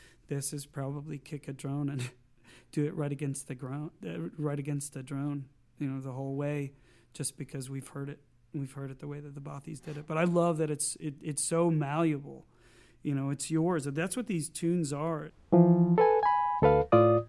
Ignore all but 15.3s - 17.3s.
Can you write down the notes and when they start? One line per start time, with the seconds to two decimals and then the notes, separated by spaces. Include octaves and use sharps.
15.52 E3 F3
15.98 A4 B4 G#5
16.23 G#5 B5
16.62 D2 A4 B4 F5
16.92 A2 F4 D5 D#6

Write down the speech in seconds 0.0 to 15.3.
this is probably kick a drone and do it right against the ground, uh, right against the drone, you know, the whole way, just because we've heard it, we've heard it the way that the Bothies did it. But I love that it's it, it's so malleable. You know, it's yours. That's what these tunes are.